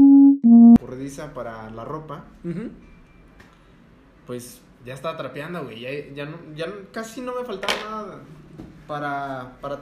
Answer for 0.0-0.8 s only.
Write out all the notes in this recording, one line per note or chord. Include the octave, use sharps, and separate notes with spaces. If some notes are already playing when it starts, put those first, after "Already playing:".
Already playing: C#4
A#3